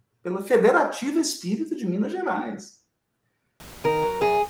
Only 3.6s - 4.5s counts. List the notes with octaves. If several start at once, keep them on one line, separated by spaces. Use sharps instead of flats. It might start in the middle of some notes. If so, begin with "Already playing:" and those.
D#3 A#4
F#3
F#2 G#4